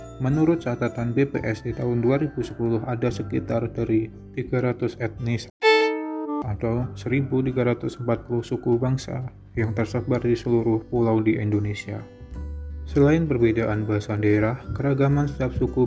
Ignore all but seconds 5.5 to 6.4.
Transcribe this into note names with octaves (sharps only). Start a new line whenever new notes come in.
D#4 A4
D4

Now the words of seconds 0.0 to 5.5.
Menurut catatan BPS di tahun 2010 ada sekitar dari 300 etnis